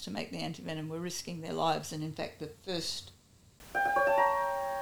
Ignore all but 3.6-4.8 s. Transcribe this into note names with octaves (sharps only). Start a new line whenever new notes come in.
G5
G5
C#5
A5
A#5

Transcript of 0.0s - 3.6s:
to make the antivenom were risking their lives, and in fact, the first